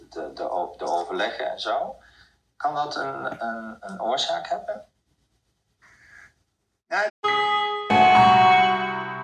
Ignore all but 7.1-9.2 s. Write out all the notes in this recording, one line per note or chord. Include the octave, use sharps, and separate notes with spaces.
G#4 D#6 B6
G#2 A3 F#4 G#5
C2 A#5 C#6